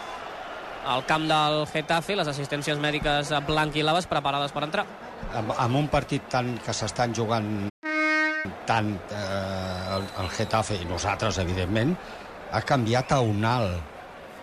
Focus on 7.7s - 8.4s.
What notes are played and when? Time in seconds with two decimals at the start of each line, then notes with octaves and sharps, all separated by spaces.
7.84 D#4